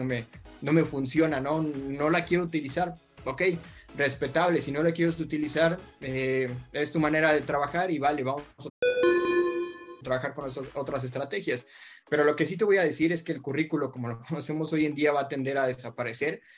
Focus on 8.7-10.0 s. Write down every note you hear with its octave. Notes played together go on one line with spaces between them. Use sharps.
B4
F4
F4